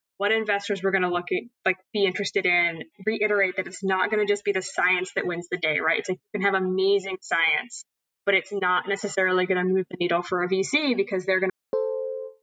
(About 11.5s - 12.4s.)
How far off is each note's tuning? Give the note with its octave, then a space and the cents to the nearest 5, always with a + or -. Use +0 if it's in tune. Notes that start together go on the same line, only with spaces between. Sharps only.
A4 +0 C5 +0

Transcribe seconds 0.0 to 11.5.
what investors were going to look at, like be interested in. Reiterate that it's not going to just be the science that wins the day, right? It's like you can have amazing science, but it's not necessarily going to move the needle for a VC because they're going